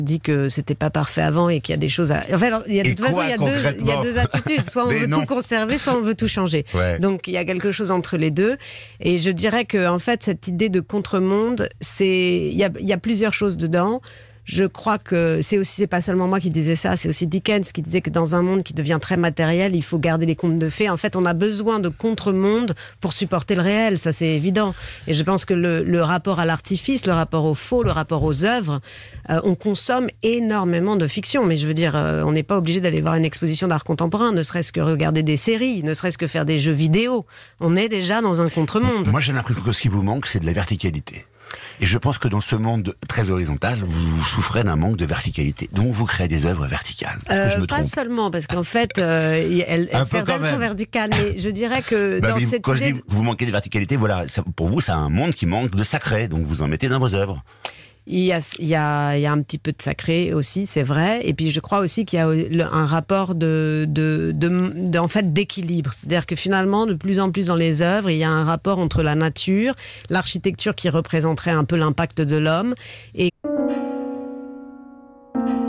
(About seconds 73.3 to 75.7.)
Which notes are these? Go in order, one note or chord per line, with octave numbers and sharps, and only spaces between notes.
D4
B3 C#4
A#3 C4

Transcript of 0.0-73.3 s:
dit que c'était pas parfait avant et qu'il y a des choses à. Enfin, alors, il y a, de Et toute façon il y a deux il y a concrètement? deux attitudes. Soit on veut non. tout conserver, soit on veut tout changer. Ouais. Donc il y a quelque chose entre les deux. Et je dirais que en fait cette idée de contre-monde, c'est il y a, il y a plusieurs choses dedans. Je crois que c'est aussi c'est pas seulement moi qui disais ça, c'est aussi Dickens qui disait que dans un monde qui devient très matériel, il faut garder les contes de fées. En fait, on a besoin de contre-monde pour supporter le réel, ça c'est évident. Et je pense que le, le rapport à l'artifice, le rapport au faux, le rapport aux œuvres, euh, on consomme énormément de fiction. Mais je veux dire, euh, on n'est pas obligé d'aller voir une exposition d'art contemporain, ne serait-ce que regarder des séries, ne serait-ce que faire des jeux vidéo. On est déjà dans un contre-monde. Moi, j'ai l'impression que ce qui vous manque, c'est de la verticalité. Et je pense que dans ce monde très horizontal, vous, souffrez d'un manque de verticalité. Donc vous créez des œuvres verticales. Est-ce que je Euh, me pas trompe seulement, parce qu'en fait, euh, elles, certaines sont verticales, mais je dirais que Bah dans oui, cette quand je dis vous manquez de verticalité, voilà, ça- pour vous, c'est un monde qui manque de sacré, donc vous en mettez dans vos œuvres. Il y, a, il, y a, un petit peu de sacré aussi, c'est vrai. Et puis je crois aussi qu'il y a un rapport de, de- en fait d'équilibre. C'est-à-dire que finalement, de plus en plus dans les œuvres, il y a un rapport entre la nature, l'architecture qui représenterait un peu l'impact de l'homme, et